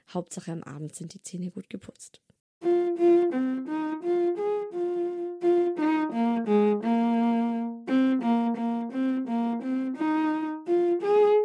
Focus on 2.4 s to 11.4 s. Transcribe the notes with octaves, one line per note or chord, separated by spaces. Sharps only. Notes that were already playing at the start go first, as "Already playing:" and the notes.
F4
F4
C4
D#4
F4
G#4
F4
F4
D#4
A#3
G#3
A#3
C4
A#3
A#3
C4
A#3
C4
D#4
F4
G#4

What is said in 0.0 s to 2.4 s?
Hauptsache am Abend sind die Zähne gut geputzt.